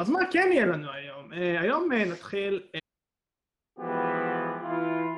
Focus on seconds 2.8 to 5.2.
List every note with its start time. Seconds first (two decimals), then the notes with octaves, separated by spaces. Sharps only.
3.78 E3 F3 G#3 B3 F#4 G4
4.61 E3 E4 F4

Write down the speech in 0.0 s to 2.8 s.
אז מה כן יהיה לנו היום? היום נתחיל